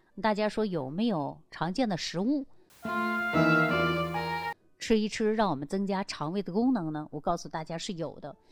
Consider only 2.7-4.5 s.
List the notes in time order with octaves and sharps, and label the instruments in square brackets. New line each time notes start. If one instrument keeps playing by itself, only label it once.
[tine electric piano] A3 [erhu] F4 [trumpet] F5
[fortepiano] D#2 D#3 E3 [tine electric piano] A#4 [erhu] E5
[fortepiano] E2 F4 [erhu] D5
[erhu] A#4 [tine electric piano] G#5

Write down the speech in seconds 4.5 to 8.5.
吃一吃，让我们增加肠胃的功能呢？我告诉大家是有的。